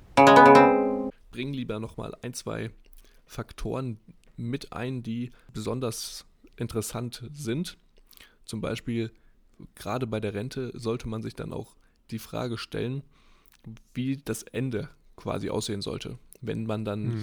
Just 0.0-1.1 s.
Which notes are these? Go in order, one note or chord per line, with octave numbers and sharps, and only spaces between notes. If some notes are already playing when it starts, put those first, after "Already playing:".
C#3
G#3
B3
C#3
C4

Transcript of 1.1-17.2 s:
bringen lieber nochmal ein, zwei Faktoren mit ein, die besonders interessant sind. Zum Beispiel, gerade bei der Rente sollte man sich dann auch die Frage stellen, wie das Ende quasi aussehen sollte, wenn man dann hm.